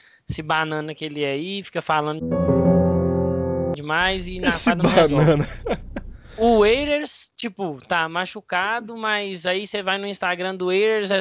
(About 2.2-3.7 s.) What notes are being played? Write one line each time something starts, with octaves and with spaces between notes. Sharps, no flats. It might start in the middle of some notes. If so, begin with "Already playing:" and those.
Already playing: E2
F2 C#5
C3 C#5
F2 C#5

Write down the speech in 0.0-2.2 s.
esse banana que ele é aí, fica falando